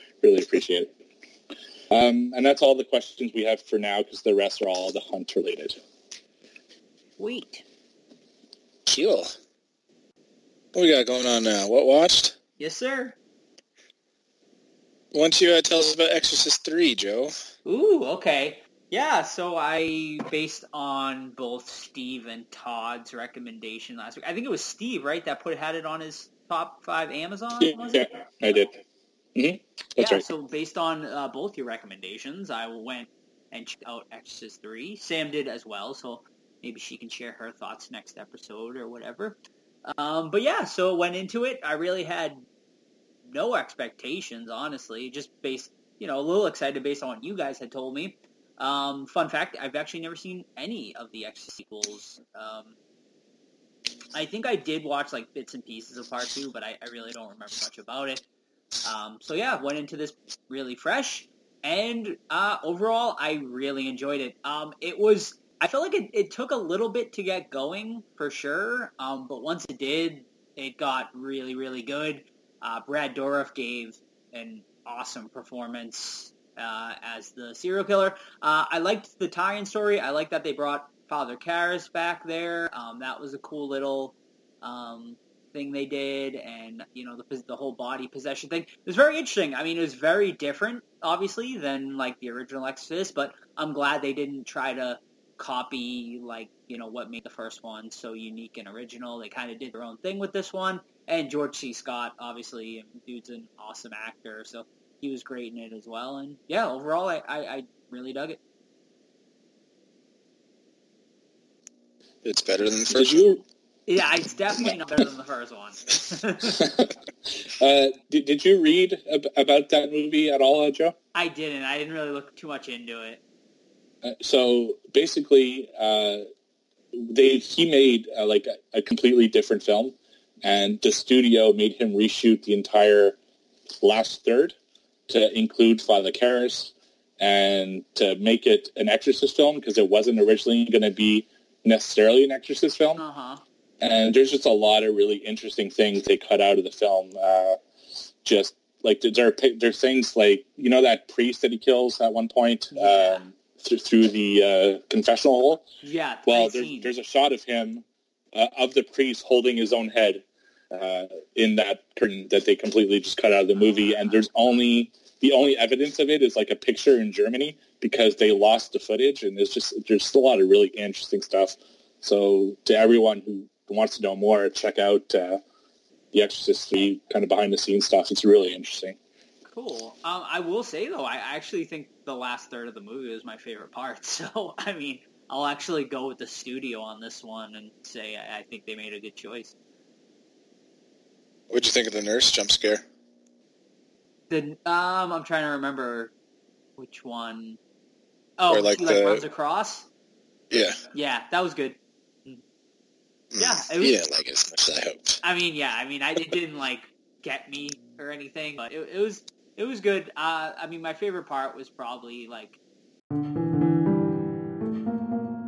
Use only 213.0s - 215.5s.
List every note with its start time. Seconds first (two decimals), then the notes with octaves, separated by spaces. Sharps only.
213.10 D3
213.36 E3
213.53 D3
213.61 E3
213.86 G3
214.61 A3
214.86 A#3
215.11 A#3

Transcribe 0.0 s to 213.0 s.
Really appreciate it. Um, and that's all the questions we have for now, because the rest are all the hunt related. Sweet. Cool. What we got going on now? What watched? Yes, sir. Why don't you uh, tell us about Exorcist 3, Joe? Ooh, okay. Yeah, so I based on both Steve and Todd's recommendation last week. I think it was Steve, right, that put had it on his top five Amazon. Was Yeah. I did. hmm That's yeah, right. so based on uh, both your recommendations, I went and checked out Exorcist 3. Sam did as well, so maybe she can share her thoughts next episode or whatever. Um, but yeah, so went into it. I really had no expectations, honestly, just based, you know, a little excited based on what you guys had told me. Um, fun fact, I've actually never seen any of the Exorcist sequels. Um, I think I did watch like bits and pieces of part two, but I, I really don't remember much about it. Um, so yeah, went into this really fresh, and uh, overall, I really enjoyed it. Um, it was, I felt like it, it took a little bit to get going for sure, um, but once it did, it got really, really good. Uh, Brad Dourif gave an awesome performance uh, as the serial killer. Uh, I liked the tie-in story. I like that they brought Father Karras back there. Um, that was a cool little um, thing they did, and you know the the whole body possession thing. It was very interesting. I mean, it was very different, obviously, than like the original Exorcist. But I'm glad they didn't try to copy like you know what made the first one so unique and original. They kind of did their own thing with this one. And George C. Scott, obviously, dude's an awesome actor, so he was great in it as well. And yeah, overall, I, I, I really dug it. It's better than the Did first you Yeah, it's definitely not better than the first one. uh, did, did you read ab- about that movie at all, uh, Joe? I didn't. I didn't really look too much into it. Uh, so basically, uh, they he made uh, like a, a completely different film, and the studio made him reshoot the entire last third to include Father Karras and to make it an Exorcist film because it wasn't originally going to be necessarily an Exorcist film. Uh huh. and there's just a lot of really interesting things they cut out of the film. Uh, just like there, are, there's things like you know that priest that he kills at one point Yeah. um, through, through the uh, confessional hole. Yeah. Well, there's, there's a shot of him uh, of the priest holding his own head, uh, in that curtain that they completely just cut out of the movie, and there's only the only evidence of it is like a picture in Germany because they lost the footage, and there's just there's a lot of really interesting stuff. So to everyone who wants to know more, check out uh, the Exorcist 3 kind of behind the scenes stuff. It's really interesting. Cool. Um, I will say though, I actually think the last third of the movie is my favorite part. So I mean, I'll actually go with the studio on this one and say I think they made a good choice. What'd you think of the nurse jump scare? The um, I'm trying to remember which one. Oh, Or like like the- runs across. Yeah. Yeah, that was good. Mm. Yeah, it you didn't like it as much as I hoped. I mean, yeah, I mean, I it didn't like get me or anything, but it, it was it was good. Uh, I mean, my favorite part was probably like,